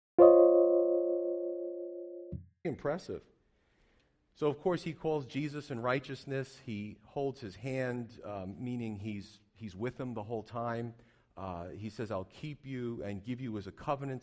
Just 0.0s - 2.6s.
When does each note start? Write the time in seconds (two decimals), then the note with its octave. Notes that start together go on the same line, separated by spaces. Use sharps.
0.19 F4 C5 C#5 D#5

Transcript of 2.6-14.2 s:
impressive. So, of course, he calls Jesus in righteousness. He holds his hand, um, meaning he's, he's with them the whole time. Uh, he says, I'll keep you and give you as a covenant